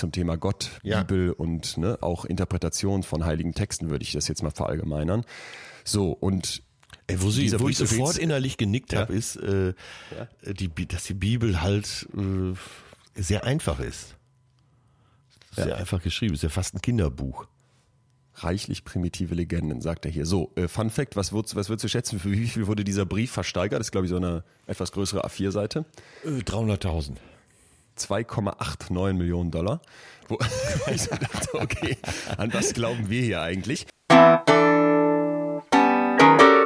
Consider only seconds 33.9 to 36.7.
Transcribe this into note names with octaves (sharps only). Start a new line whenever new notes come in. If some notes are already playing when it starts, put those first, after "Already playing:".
E3 B3 C4 E4 A5
E3 D4 A4
G3 B3 C#4 A5
D#3 F#3 C#4 G#4 A#4 B4
C#4 F#4 G4 A4 A#4 D5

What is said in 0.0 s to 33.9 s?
zum Thema Gott, ja. Bibel und ne, auch Interpretation von heiligen Texten, würde ich das jetzt mal verallgemeinern. So, und Ey, wo, sie, wo ich sofort innerlich genickt ja. habe, ist, äh, ja. die, dass die Bibel halt äh, sehr einfach ist. Sehr ja. einfach geschrieben, ist ja fast ein Kinderbuch reichlich primitive Legenden, sagt er hier. So, äh, Fun Fact, was würdest, was würdest du schätzen, für wie viel wurde dieser Brief versteigert? Das ist, glaube ich, so eine etwas größere A4-Seite. Äh, 300.000. 2,89 Millionen Dollar. Wo ich so dachte, okay, an was glauben wir hier eigentlich?